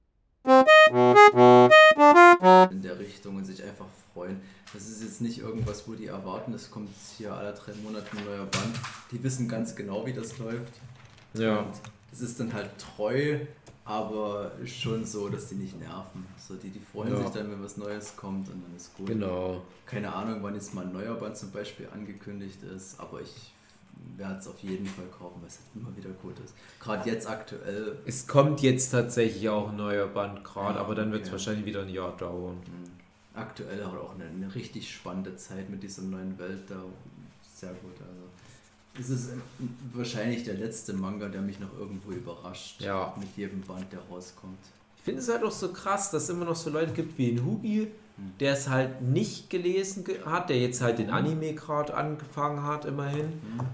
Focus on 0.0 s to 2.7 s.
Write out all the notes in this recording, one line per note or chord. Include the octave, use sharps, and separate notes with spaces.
C4
D#5
B2
G#4
B2
D#5
D4
F4
F#3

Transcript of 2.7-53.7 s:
in der Richtung und sich einfach freuen. Das ist jetzt nicht irgendwas, wo die erwarten, es kommt hier alle drei Monate ein neuer Band. Die wissen ganz genau, wie das läuft. Ja. Und es ist dann halt treu, aber schon so, dass die nicht nerven. So, die, die freuen Ja. sich dann, wenn was Neues kommt und dann ist gut. Genau. Keine Ahnung, wann jetzt mal ein neuer Band zum Beispiel angekündigt ist, aber ich werde es auf jeden Fall kaufen, weil es halt immer wieder gut ist. Gerade jetzt aktuell Es kommt jetzt tatsächlich auch ein neuer Band gerade, Ja, aber dann wird es okay. wahrscheinlich wieder ein Jahr dauern. Mhm. Aktuell hat auch eine, eine richtig spannende Zeit mit dieser neuen Welt da. Sehr gut. Also es ist ähm, wahrscheinlich der letzte Manga, der mich noch irgendwo überrascht. Ja. Mit jedem Band, der rauskommt. Ich finde es halt auch so krass, dass es immer noch so Leute gibt wie ein Hugi, Mhm. der es halt nicht gelesen ge hat, der jetzt halt den Anime gerade angefangen hat, immerhin.